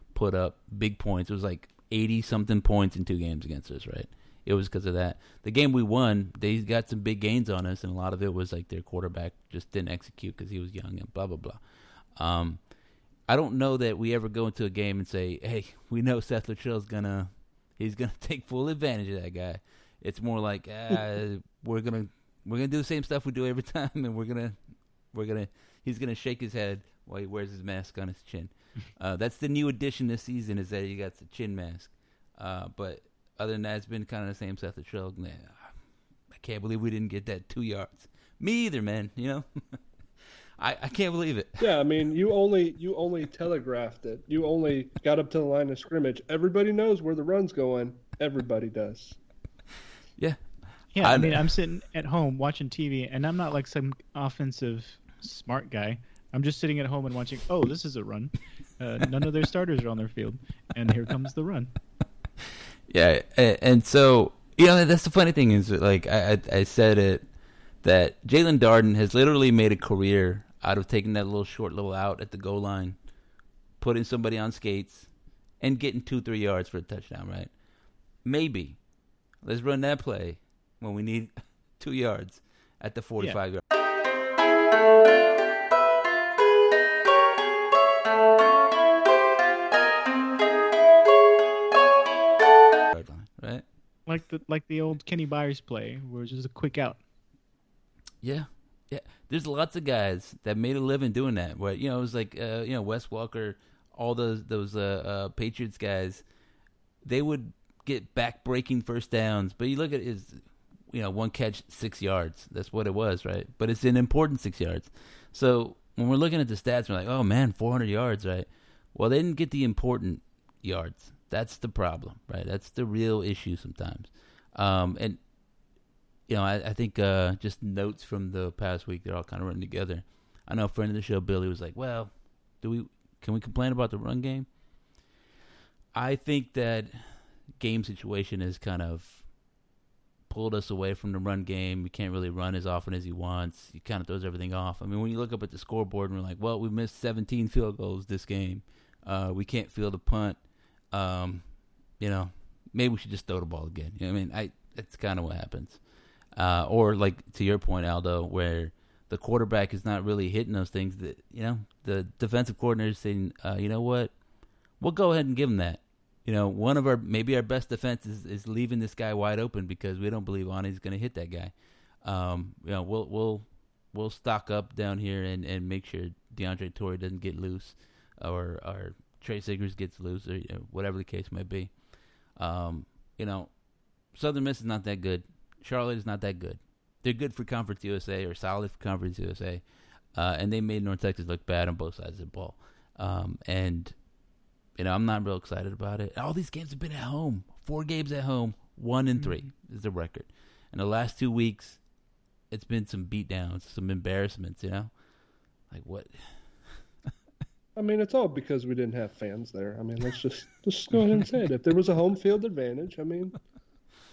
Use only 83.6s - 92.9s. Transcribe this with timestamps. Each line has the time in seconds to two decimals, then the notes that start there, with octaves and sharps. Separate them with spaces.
83.71 D#4 G4
84.04 C4
84.38 E4 G#4
84.72 A3
85.05 D4 F4
85.38 G4
85.71 B4 E5
86.04 F4
86.38 G#4 B4
86.72 D#4
87.05 G4 A#4 C#5
87.38 G#4
87.72 C#5 E5
88.05 A3
88.39 C#4 F4
88.72 E4
89.05 G4 C5
89.39 F4
89.72 A#4 D#5 G#5
90.06 C4
90.39 D#4 G#4
90.72 E4
91.05 G#4 C#5
91.39 G#4
91.72 C#5 E5 G#5
92.06 E4
92.39 A4 D5 F#5
92.72 D#4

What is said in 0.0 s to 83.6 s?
put up big points. It was like eighty something points in two games against us, right? It was because of that. The game we won, they got some big gains on us, and a lot of it was like their quarterback just didn't execute because he was young and blah blah blah. Um, I don't know that we ever go into a game and say, "Hey, we know Seth Littrell's gonna he's gonna take full advantage of that guy." It's more like ah, we're gonna we're gonna do the same stuff we do every time, and we're gonna we're gonna he's gonna shake his head while he wears his mask on his chin. Uh, that's the new addition this season is that he got the chin mask. Uh, but other than that, it's been kind of the same Seth Littrell. I can't believe we didn't get that two yards. Me either, man. You know. I, I can't believe it. Yeah, I mean, you only you only telegraphed it. You only got up to the line of scrimmage. Everybody knows where the run's going. Everybody does. Yeah. Yeah, I, I mean, I'm sitting at home watching TV, and I'm not like some offensive smart guy. I'm just sitting at home and watching. Oh, this is a run. Uh, none of their starters are on their field, and here comes the run. Yeah, and so you know that's the funny thing is like I I, I said it that Jaelon Darden has literally made a career out of taking that little short little out at the goal line, putting somebody on skates, and getting two, three yards for a touchdown, right? Maybe. Let's run that play when we need two yards at the 45 yeah.